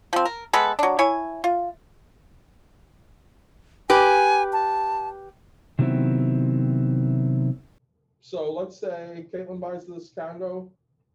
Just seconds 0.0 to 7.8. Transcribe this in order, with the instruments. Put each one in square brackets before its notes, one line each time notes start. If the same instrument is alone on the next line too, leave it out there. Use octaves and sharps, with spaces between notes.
[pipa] F3 C4
A#4
G#3 B3 A4 B4
F#3 D4
E4 C#5 G#5
F4
[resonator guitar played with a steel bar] G4 B4 [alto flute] G#5
[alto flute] A5
[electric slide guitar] C3 D#3 F#3 B3 C4 E4